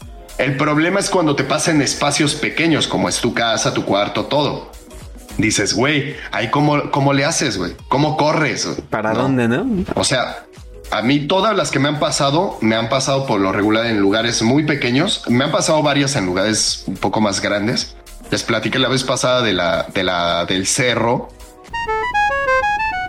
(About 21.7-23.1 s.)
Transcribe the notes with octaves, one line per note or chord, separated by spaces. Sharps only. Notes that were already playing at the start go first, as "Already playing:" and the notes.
A#5
A4
B5
G#5
C#5
C5
G#5
A5
F#5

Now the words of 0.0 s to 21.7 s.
El problema es cuando te pasa en espacios pequeños, como es tu casa, tu cuarto, todo. Dices, güey, ahí cómo, cómo le haces, güey. ¿Cómo corres? ¿Para No. dónde, no? O sea, a mí todas las que me han pasado, me han pasado por lo regular en lugares muy pequeños. Me han pasado varias en lugares un poco más grandes. Les platiqué la vez pasada de la, de la, del cerro.